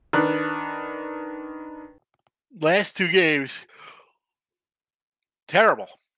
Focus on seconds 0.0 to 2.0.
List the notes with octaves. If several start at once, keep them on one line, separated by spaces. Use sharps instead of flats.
D#3 D4 B4 F#6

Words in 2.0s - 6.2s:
last two games terrible